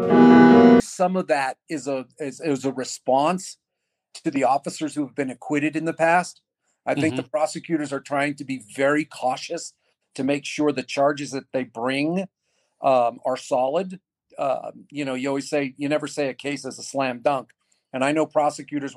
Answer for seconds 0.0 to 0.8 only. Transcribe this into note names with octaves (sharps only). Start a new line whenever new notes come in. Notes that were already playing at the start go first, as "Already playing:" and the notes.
Already playing: F#3 A#3
E3 G3 B3
E3 G3
F#3 A#3